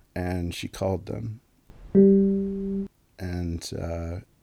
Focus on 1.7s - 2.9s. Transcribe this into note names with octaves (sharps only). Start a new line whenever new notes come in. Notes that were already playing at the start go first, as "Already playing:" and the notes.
G3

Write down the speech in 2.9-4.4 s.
And uh,